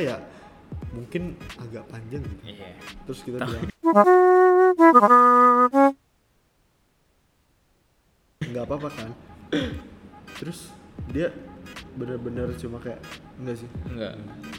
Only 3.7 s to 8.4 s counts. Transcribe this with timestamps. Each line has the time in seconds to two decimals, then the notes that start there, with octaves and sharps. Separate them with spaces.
3.84 E4
3.94 G#3
4.05 F#4
4.78 E4
4.94 B3
5.01 G#3
5.09 B3
5.72 C#4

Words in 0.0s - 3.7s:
ya mungkin agak panjang gitu. Iya. Terus kita bilang